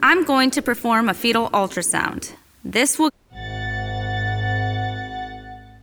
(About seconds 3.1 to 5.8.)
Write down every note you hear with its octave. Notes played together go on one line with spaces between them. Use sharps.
G#1 F#5 A6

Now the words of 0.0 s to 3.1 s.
I'm going to perform a fetal ultrasound. This will